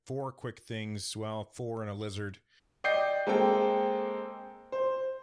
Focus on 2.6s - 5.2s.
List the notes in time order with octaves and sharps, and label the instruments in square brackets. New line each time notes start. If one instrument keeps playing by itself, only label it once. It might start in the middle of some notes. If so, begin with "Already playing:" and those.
[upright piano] D5 D#5 G5 G6 C7
G#3 A#3 C4 A4 G5
C5